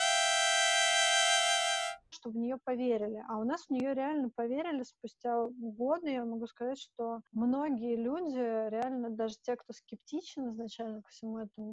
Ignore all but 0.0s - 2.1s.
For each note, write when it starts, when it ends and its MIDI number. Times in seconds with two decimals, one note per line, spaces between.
0.01 1.91 76
0.01 1.91 77
0.01 1.91 79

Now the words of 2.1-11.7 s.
чтобы в нее поверили. А у нас в нее реально поверили спустя годы. Я могу сказать, что многие люди, реально даже те, кто скептичен изначально ко всему этому